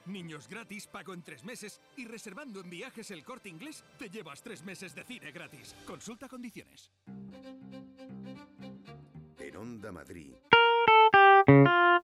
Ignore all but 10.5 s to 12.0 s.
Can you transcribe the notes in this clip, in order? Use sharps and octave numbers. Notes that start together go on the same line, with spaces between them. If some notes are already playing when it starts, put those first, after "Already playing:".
A#4
A4
G4
C#3
F4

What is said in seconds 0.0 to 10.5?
Niños gratis, pago en tres meses y reservando en viajes el corte inglés te llevas tres meses de cine gratis. Consulta condiciones. En Onda Madrid,